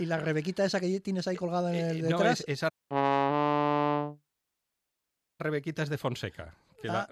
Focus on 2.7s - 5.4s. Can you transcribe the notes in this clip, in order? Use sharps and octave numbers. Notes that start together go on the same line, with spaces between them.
C#3
D3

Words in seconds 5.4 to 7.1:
Rebequita es de Fonseca, que la, Ah.